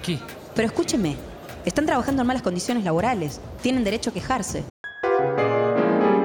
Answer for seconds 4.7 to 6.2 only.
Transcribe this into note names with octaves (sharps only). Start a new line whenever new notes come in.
G#6
F4 G4 B4 F5 F#5
C#3
A#2 G#4 D5 D#5 C7
F3 G#3 A#3 C4 C#4 E4
G3 C#4 G#4 A4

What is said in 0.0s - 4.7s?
aquí. Pero escúcheme, están trabajando en malas condiciones laborales. Tienen derecho a quejarse.